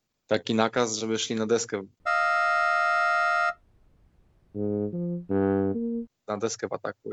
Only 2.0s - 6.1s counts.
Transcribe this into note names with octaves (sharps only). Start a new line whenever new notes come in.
D#5 F5 E6
G#2
F3
G2
A#3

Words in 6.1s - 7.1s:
na deskę w ataku.